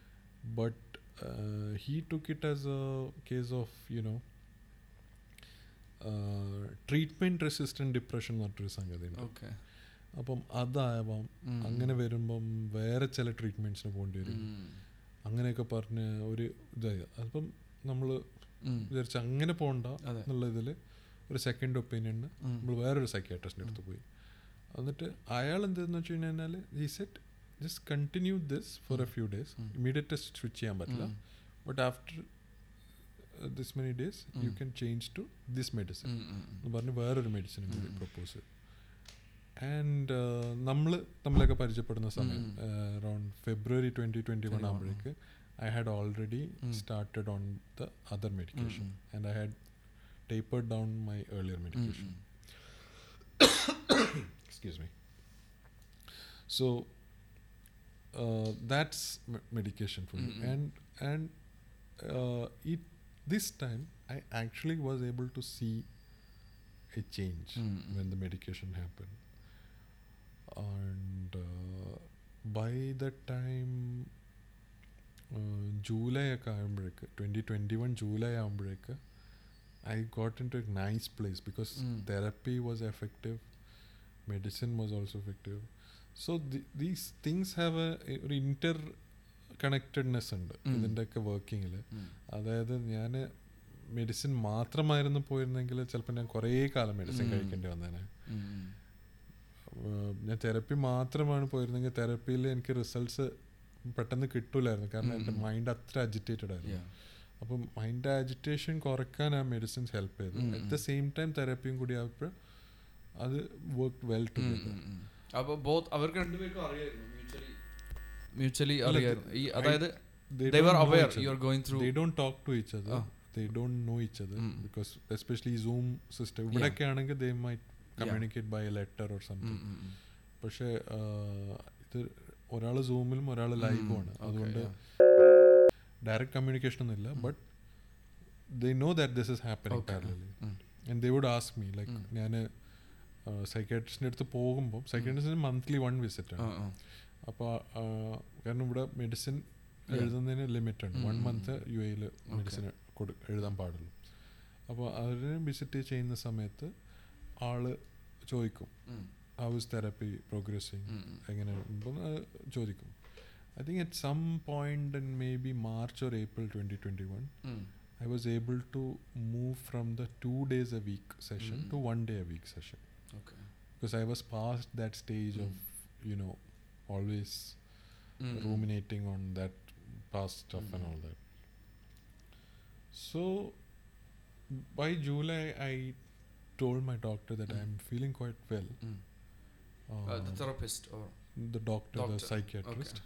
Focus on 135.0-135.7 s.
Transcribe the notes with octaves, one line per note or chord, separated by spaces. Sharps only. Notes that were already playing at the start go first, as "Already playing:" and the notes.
Already playing: F#4 C5 D5
F#4 C5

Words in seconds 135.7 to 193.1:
direct communication ഒന്നുമില്ല ഇല്ല but they know that this is Mm. and they would ask me like Mm. ഞാൻ സൈക്കാട്രിസ്റ്റിന്റെ അടുത്ത് പോകുമ്പോൾ സൈക്കാട്രിസ്റ്റിന് മന്ത്ലി വൺ വിസിറ്റ് ആണ്. അപ്പോൾ കാരണം ഇവിടെ മെഡിസിൻ Yeah. എഴുതുന്നതിന് ലിമിറ്റ് ഉണ്ട് വൺ. മന്ത് യു എയിൽ മെഡിസിൻ കൊടു എഴുതാൻ പാടുള്ളൂ. അപ്പോൾ അവരെ വിസിറ്റ് ചെയ്യുന്ന സമയത്ത് ആൾ ചോദിക്കും. How is therapy progressing. എങ്ങനെ ചോദിക്കും I think at some point in maybe March or April twenty twenty one I was able to move from the two days a week session to one day a week session because I was past that stage of that stage always of you know always stuff mm-hmm. past stuff and Mm. all that. So by July, I told my doctor that Mm. I'm feeling quite well. Mm. Uh, Uh, the therapist or the doctor, doctor. the psychiatrist.